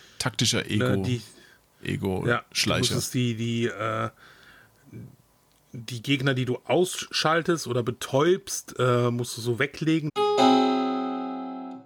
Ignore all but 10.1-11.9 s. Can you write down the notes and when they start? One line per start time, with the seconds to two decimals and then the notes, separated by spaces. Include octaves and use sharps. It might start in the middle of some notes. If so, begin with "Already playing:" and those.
10.16 G#4
10.38 F#3 C4 E4 G#4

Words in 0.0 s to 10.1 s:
Taktischer ne, Ego. Die, Ego-Schleicher. Ja, du musstest die, die, äh, die Gegner, die du ausschaltest oder betäubst, äh, musst du so weglegen,